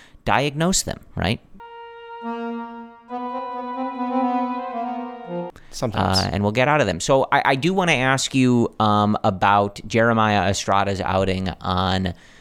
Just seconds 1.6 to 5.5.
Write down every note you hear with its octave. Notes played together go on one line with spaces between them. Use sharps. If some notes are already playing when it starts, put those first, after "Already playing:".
Already playing: A#4
A#3
B3 B4
C4
B3
C4
B3
C4
B3
C5
A#3 B4
B3 A#4
F3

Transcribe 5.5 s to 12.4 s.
Sometimes. uh, and we'll get out of them. So I, I do want to ask you um, about Jeremiah Estrada's outing on